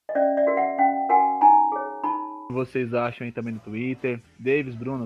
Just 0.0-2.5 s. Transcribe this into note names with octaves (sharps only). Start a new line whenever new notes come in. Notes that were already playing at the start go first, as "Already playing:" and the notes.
D#5
C#4 D5 E5
D5 E5
F#4 A#4
E5 F#5
C#4 F5 G5
F#4 A#4 F#5 G#5
D#4 G#5 A#5
G#4 C#5
D#4 A5 B5